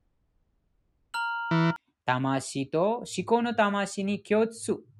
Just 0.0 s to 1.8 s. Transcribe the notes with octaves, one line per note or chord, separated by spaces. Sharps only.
A#5 F6 F#7
E3